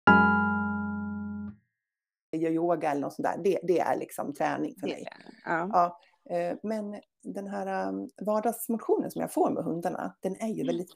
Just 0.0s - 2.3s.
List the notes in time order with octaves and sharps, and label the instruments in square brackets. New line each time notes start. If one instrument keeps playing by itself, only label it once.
[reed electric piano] F#2 G#3 G#5 B5 F6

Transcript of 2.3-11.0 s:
gör yoga eller något sånt där. Det, det är liksom träning för mig. Ja. ja. Eh, men den här um, vardagsmotionen som jag får med hundarna, den är ju mm. väldigt